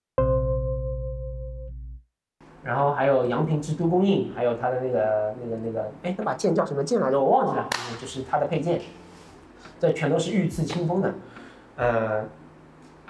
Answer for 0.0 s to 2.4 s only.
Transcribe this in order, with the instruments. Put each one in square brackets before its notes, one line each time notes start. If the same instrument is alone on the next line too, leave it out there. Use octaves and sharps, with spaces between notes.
[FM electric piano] A#1 C3 [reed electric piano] C5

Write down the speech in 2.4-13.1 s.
然后还有阳平之都公印，还有他的那个那个那个，哎，那把剑叫什么剑来着？我忘记了，就是他的佩剑，这全都是御赐清风的，呃。